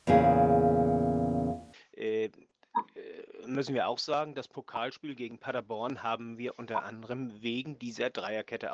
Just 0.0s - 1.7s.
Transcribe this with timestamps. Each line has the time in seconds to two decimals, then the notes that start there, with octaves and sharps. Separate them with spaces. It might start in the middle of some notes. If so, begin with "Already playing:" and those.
0.07 E2 A#2 C#3 G#4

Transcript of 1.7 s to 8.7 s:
äh, müssen wir auch sagen, das Pokalspiel gegen Paderborn haben wir unter anderem wegen dieser Dreierkette